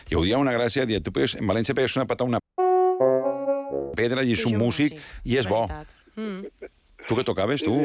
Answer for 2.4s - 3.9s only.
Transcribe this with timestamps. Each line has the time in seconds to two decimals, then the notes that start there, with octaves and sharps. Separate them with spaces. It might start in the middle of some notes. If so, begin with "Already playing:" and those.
2.58 F#4
3.00 C3
3.23 C#4
3.47 C#4
3.71 C#2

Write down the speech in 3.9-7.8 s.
pedra i és un músic i és bo. Mm. Tu que tocaves, tu?